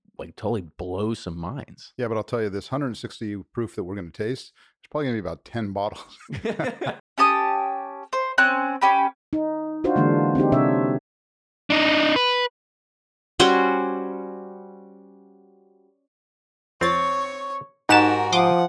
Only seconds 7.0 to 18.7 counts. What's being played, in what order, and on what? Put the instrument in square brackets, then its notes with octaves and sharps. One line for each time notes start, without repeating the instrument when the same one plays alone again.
[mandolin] C#4 G4 A5 D#6
C5
C4 C#4 C5 F#6
C#4 G4 B5
[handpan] D#4
D4 F4 F#4 C5
D3 E3 G#3 A#3 D4
C4 D4 D#4 G4
C3 D4 C#5 E5
[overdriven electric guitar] D4 D#4
B4
[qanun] G3 C#4 F#4 C5
[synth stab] F2 A6 [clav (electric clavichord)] C4 [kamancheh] C#5 C#6
[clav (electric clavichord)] G#2 G4 A5 [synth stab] D#4 F#5 E7 [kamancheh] F#4 A#4
[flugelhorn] F3 [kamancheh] F#5 [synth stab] C6 D6 D#6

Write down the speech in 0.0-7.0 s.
like totally blow some minds? Yeah, but I'll tell you this 160 proof that we're going to taste, it's probably going to be about 10 bottles.